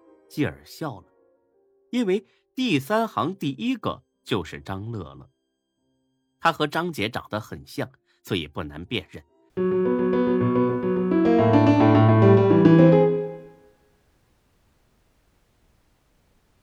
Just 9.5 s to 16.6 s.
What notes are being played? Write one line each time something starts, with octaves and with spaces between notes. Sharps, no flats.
F#3
F#3
B3
F#3
B3
F#3
B2
B3
B3
F#3
F#3
E4
A#3
A2
D4
D4
A2
A2
A2
G3
G3
E3
E3
C4
G#4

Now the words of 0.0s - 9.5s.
继而笑了，因为第三行第一个就是张乐乐。他和张姐长得很像，所以不难辨认。